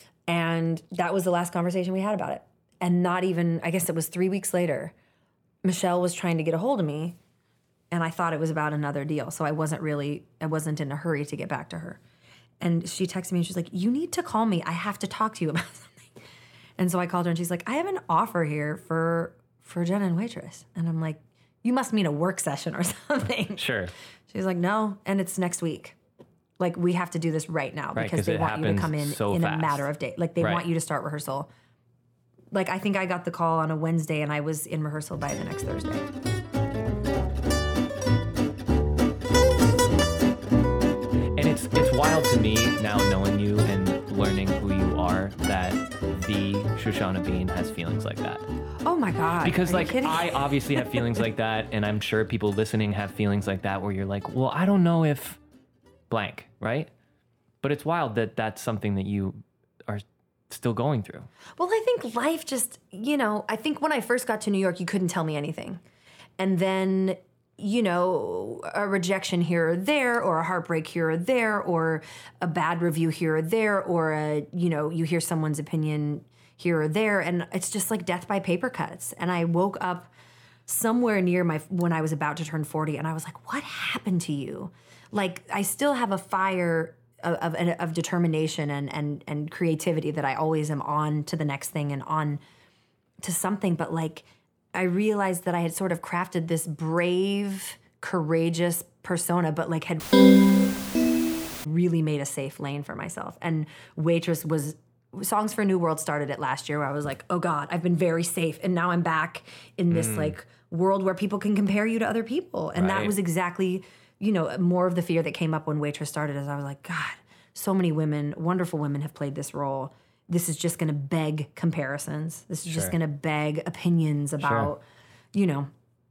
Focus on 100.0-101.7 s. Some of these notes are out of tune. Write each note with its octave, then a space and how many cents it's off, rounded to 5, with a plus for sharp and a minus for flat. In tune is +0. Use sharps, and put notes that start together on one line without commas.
G3 +0 C4 +10 B4 +0
B3 +0 E4 -30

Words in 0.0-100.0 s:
And that was the last conversation we had about it. And not even, I guess it was three weeks later, Michelle was trying to get a hold of me, and I thought it was about another deal. So I wasn't really, I wasn't in a hurry to get back to her. And she texted me and she's like, You need to call me. I have to talk to you about. And so I called her and she's like, I have an offer here for for Jenna and waitress. And I'm like, You must mean a work session or something. Sure. She's like, No, and it's next week. Like we have to do this right now Right, because 'cause they want you to come in so in a matter of days. Like they Right. want you to start rehearsal. Like I think I got the call on a Wednesday and I was in rehearsal by the next Thursday. And it's it's wild to me now knowing you and learning who you are that the Shoshana Bean has feelings like that. Oh my god! Because like? I obviously have feelings like that, and I'm sure people listening have feelings like that where you're like, well, I don't know if blank, right? But it's wild that that's something that you are still going through. Well, I think life just, you know, I think when I first got to New York, you couldn't tell me anything. And then, you know, a rejection here or there, or a heartbreak here or there, or a bad review here or there, or a, you know, you hear someone's opinion here or there. And it's just like death by paper cuts. And I woke up somewhere near my when I was about to turn 40 and I was like what happened to you like I still have a fire of, of, of determination and, and and creativity that I always am on to the next thing and on to something but like I realized that I had sort of crafted this brave courageous persona but like had